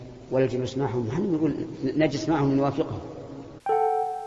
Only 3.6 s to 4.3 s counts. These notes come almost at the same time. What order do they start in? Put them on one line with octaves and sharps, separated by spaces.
G5 A4 F#5